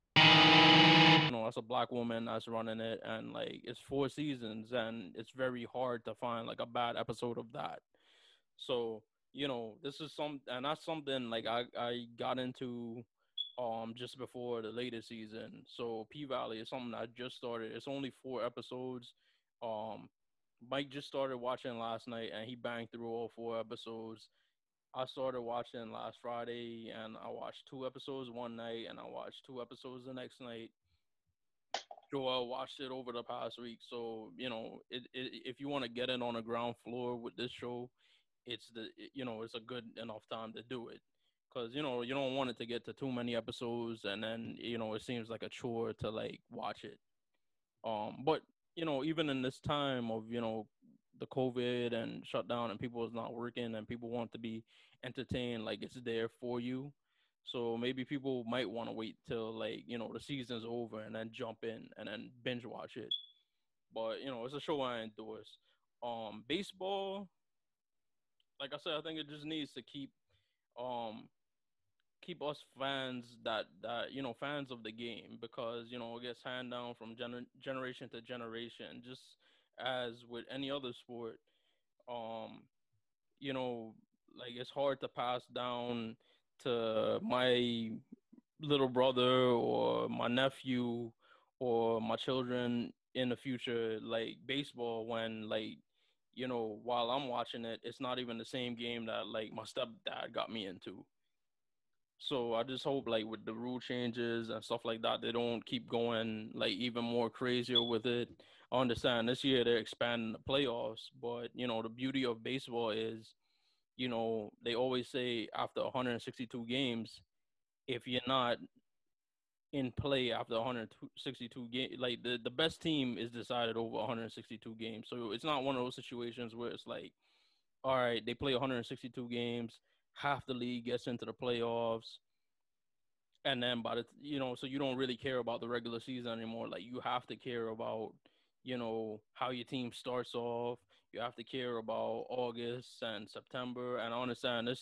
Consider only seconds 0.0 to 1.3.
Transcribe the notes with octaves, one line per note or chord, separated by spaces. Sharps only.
D#3 E3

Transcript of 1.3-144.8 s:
know that's a black woman that's running it and like it's four seasons and it's very hard to find like a bad episode of that. So you know this is some and that's something like i i got into um just before the latest season. So p valley is something i just started. It's only four episodes. Um mike just started watching last night and he banged through all four episodes I started watching last Friday and I watched two episodes one night and I watched two episodes the next night. Joel watched it over the past week. So, you know, it, it, if you want to get in on the ground floor with this show, it's the, you know, it's a good enough time to do it. Cause, you know, you don't want it to get to too many episodes and then, you know, it seems like a chore to like watch it. Um, but, you know, even in this time of, you know, the COVID and shut down and people is not working and people want to be entertained, like it's there for you. So maybe people might want to wait till like, you know, the season's over and then jump in and then binge watch it. But, you know, it's a show I endorse. Um baseball, like I said, I think it just needs to keep um keep us fans that that you know fans of the game because you know it gets handed down from gener- generation to generation just as with any other sport, um, you know, like it's hard to pass down to my little brother or my nephew or my children in the future like baseball when like you know while i'm watching it it's not even the same game that like my stepdad got me into so I just hope like with the rule changes and stuff like that, they don't keep going like even more crazier with it. I understand this year they're expanding the playoffs, but you know, the beauty of baseball is, you know, they always say after 162 games, if you're not in play after 162 games, like the, the best team is decided over 162 games. So it's not one of those situations where it's like, all right, they play 162 games half the league gets into the playoffs and then by the you know so you don't really care about the regular season anymore. Like you have to care about you know how your team starts off. You have to care about august and september. And i understand this